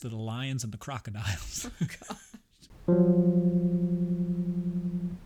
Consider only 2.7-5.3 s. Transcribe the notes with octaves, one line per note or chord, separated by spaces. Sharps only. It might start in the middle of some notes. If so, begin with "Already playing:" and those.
F3 F#3